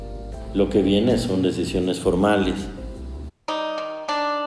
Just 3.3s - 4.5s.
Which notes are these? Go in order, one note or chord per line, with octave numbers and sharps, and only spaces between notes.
G3 D#4
D#3
D#3 D4